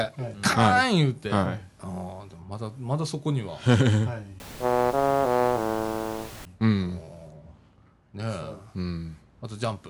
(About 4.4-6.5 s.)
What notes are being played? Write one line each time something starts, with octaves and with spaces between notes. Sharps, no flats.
B2
C#3
B2
A2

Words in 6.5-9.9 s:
うんねえ。うんあとジャンプ。